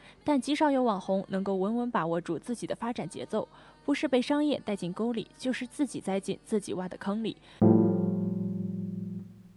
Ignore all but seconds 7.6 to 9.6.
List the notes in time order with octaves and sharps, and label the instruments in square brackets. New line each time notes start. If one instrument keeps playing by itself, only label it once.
[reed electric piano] A2 F3 G3